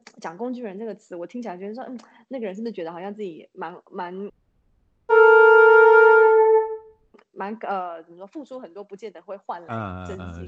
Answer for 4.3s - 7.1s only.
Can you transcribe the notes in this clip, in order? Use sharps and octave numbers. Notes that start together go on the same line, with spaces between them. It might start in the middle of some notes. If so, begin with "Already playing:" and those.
A4 A#4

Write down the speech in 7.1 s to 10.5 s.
蛮呃，怎么说，付出很多，不见得会换来真心？